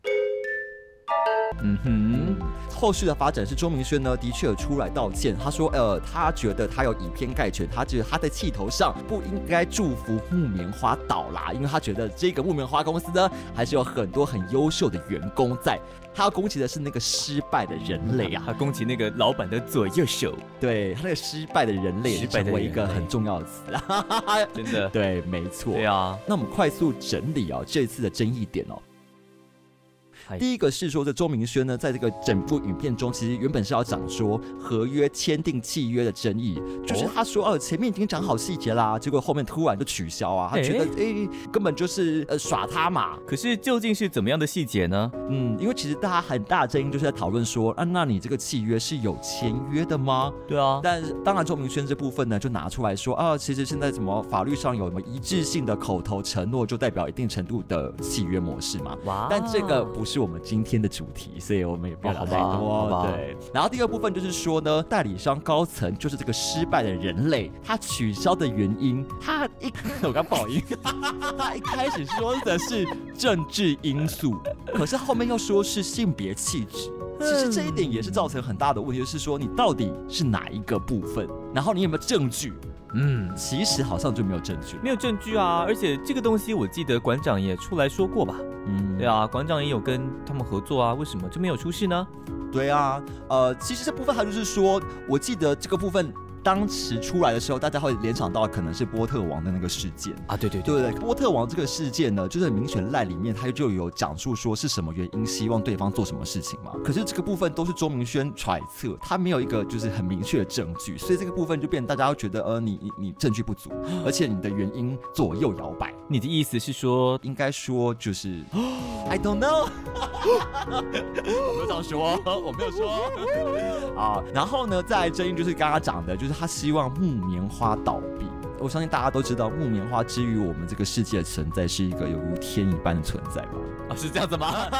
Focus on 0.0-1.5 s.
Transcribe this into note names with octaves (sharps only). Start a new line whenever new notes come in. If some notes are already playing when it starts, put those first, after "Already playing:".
G#4 B4 C5 C#7
A6
D5 E5 G#5 A#5 D6
A4 E5 A5 G6 F7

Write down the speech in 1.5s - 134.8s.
嗯哼，后续的发展是周明轩呢，的确有出来道歉。他说，呃，他觉得他有以偏概全，他觉得他在气头上不应该祝福木棉花倒啦，因为他觉得这个木棉花公司呢，还是有很多很优秀的员工在。他要攻击的是那个失败的人类啊，他攻击那个老板的左右手，对他那个失败的人类失败的成为一个很重要的词啊。真的。对，没错。对啊，那我们快速整理啊、这次的争议点哦。嗨第一个是说，这周明轩呢，在这个整部影片中，其实原本是要讲说合约签订契约的争议，就是哦他说哦，前面已经讲好细节啦，结果后面突然就取消啊，他觉得诶根本就是呃耍他嘛，可是究竟是怎么样的细节呢？嗯，因为其实大家很大的争议就是在讨论说啊，那你这个契约是有签约的吗？对啊，但是当然，周明轩这部分呢，就拿出来说啊，其实现在什么法律上有什么一致性的口头承诺，就代表一定程度的契约模式嘛。哇但这个不是我们今天的主题，所以我们也不要聊太多。对。然后第二部分就是说呢，代理商高层就是这个失败的人类，他取消的原因，他一我刚爆音，他 一开始说的是政治因素，可是后面又说是性别气质。其实这一点也是造成很大的问题，就是说你到底是哪一个部分，然后你有没有证据？嗯，其实好像就没有证据。没有证据啊，而且这个东西我记得馆长也出来说过吧？嗯对啊，馆长也有跟他们合作啊，为什么就没有出事呢？对啊，呃，其实这部分还就是说，我记得这个部分当时出来的时候，大家会联想到可能是波特王的那个事件。啊，对对对不对？波特王这个事件呢，就是很明显赖里面他就有讲述说是什么原因希望对方做什么事情嘛。可是这个部分都是周明轩揣测，他没有一个就是很明确的证据，所以这个部分就变大家会觉得呃你你你证据不足，而且你的原因左右摇摆。你的意思是说，应该说就是 I don't know，我没有这样说，我没有说 啊。然后呢，再来争议就是刚刚讲的，就是他希望木棉花倒闭。我相信大家都知道，木棉花之于我们这个世界的存在是一个犹如天一般的存在吧。啊， 是这样子吗？